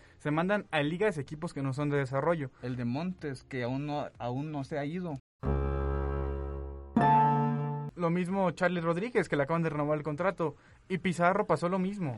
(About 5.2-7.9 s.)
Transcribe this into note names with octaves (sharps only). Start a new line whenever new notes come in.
C#2
D3 A#3 A5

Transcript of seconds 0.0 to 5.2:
se mandan a ligas de equipos que no son de desarrollo. El de Montes, que aún no, aún no se ha ido.